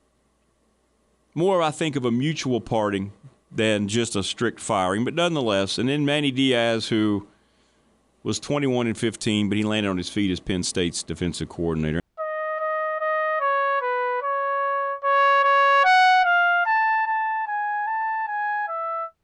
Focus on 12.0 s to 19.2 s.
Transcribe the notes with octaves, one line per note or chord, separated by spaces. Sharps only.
D#5
D#5
D#5
C#5
B4
C#5
C#5
C#5
F#5
F5
A5
A5
G#5
A5
G#5
E5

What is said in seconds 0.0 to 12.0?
More, I think, of a mutual parting than just a strict firing, but nonetheless. And then Manny Diaz, who was 21 and 15, but he landed on his feet as Penn State's defensive coordinator.